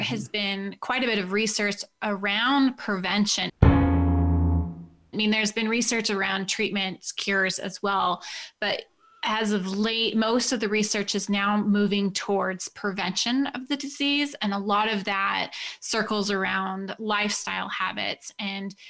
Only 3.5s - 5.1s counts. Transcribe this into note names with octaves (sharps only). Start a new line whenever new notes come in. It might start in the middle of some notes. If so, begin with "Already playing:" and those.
E2 F3 G#3 C#4